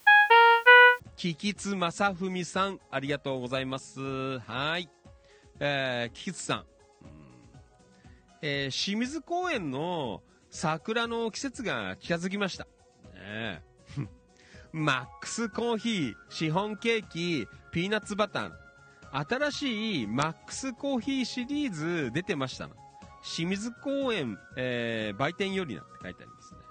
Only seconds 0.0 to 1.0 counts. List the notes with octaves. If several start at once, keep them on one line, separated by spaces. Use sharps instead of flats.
G#5
A#4
B4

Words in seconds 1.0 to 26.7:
キキツマサフミさん、ありがとうございます。はい。えー、キキツさん。えー清水公園の桜の季節が近づきました。ねマックスコーヒー、シフォンケーキ、ピーナッツバター。新しいマックスコーヒーシリーズ出てましたな。清水公園、えー、売店よりなって書いてありますね。